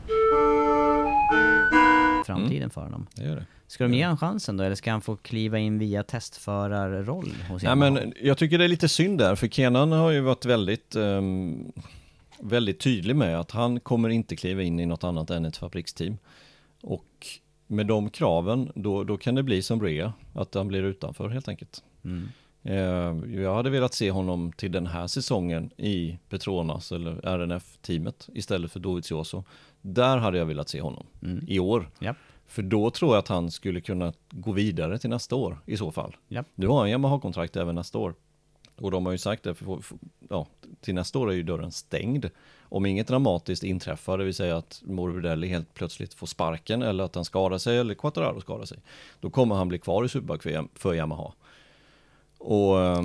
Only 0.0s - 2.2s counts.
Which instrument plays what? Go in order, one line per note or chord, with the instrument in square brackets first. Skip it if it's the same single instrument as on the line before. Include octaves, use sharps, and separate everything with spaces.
[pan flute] A4
[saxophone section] D4
[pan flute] G#5
[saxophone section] D#3 A3 A4 [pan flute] F#6
[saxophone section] A#3 B3 D#4